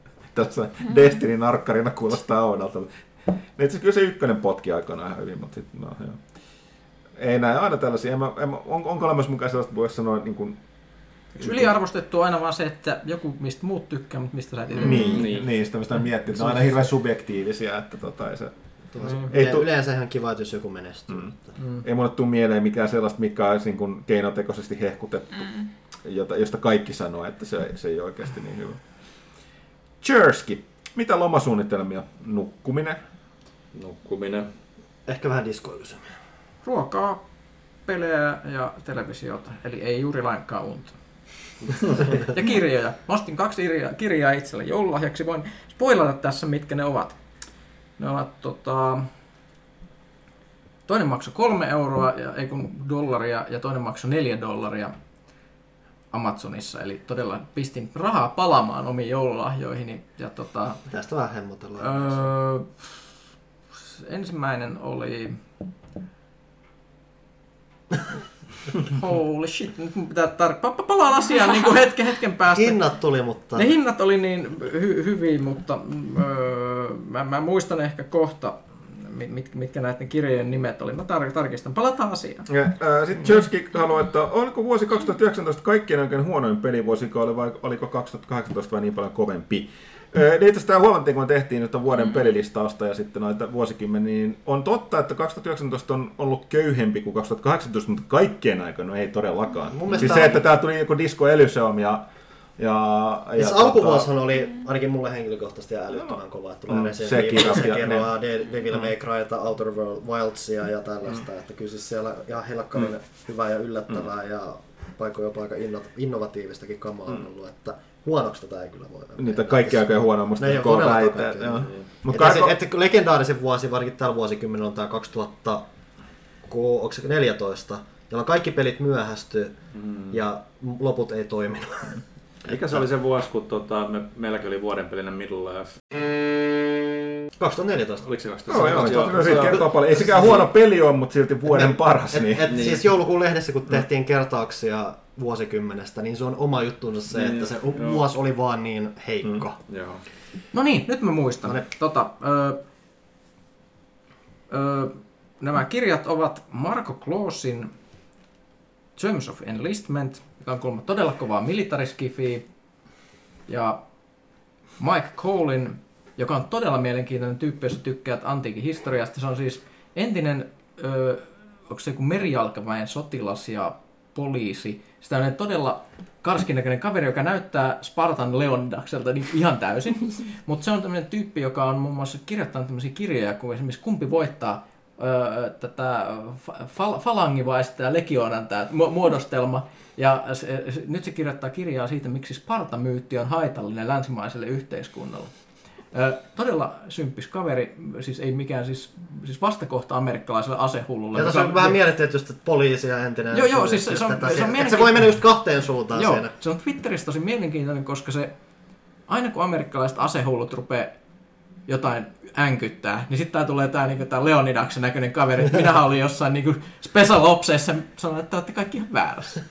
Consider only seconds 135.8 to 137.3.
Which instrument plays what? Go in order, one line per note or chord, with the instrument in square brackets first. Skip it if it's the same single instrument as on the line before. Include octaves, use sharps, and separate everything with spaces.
[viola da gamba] D3